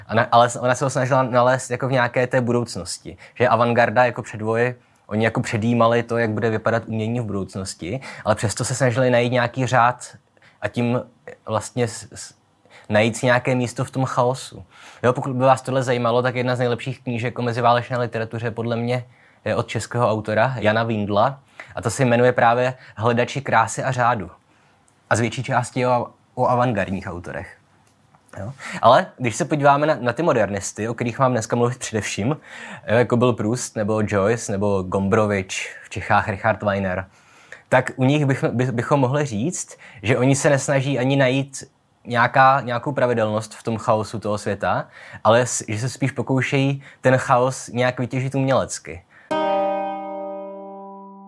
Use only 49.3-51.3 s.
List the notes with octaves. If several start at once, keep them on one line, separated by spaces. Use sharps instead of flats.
G3 D#4